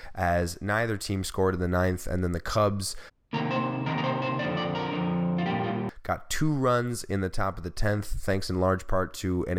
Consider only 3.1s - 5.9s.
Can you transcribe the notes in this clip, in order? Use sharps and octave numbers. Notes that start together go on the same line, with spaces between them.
C3 D#3 A#3 A#4
C5
C3 D#3 A#3 A#4
A#4
C5
C5
F2 D3 F3 D5
D5
A#4
F2 D3 F3
F4
A#2 G3 A#3 G4
F4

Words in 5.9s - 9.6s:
got two runs in the top of the tenth, thanks in large part to an